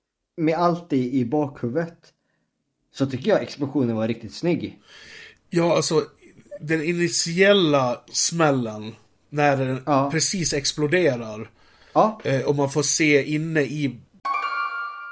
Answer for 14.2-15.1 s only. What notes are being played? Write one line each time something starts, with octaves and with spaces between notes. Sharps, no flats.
C#6
D6
F6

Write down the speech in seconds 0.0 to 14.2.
med allt det i bakhuvudet så tycker jag explosionen var riktigt snygg. Ja, alltså den initiella smällen när den Ja. precis exploderar. Ja, Eh, och man får se inne i